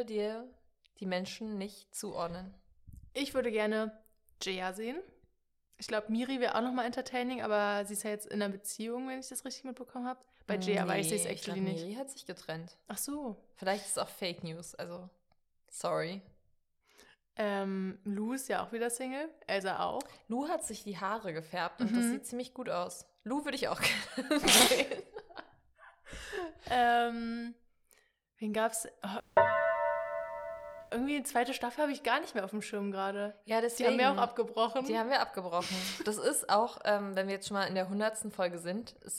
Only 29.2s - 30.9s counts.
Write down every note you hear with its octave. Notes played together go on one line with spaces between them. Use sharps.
D5 E5 A#5 C6 F#6 A6